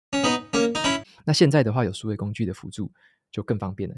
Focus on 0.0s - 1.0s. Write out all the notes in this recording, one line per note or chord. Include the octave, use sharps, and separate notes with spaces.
C#4
B3 D#4
A#3 C#4
D#4
C#4 E4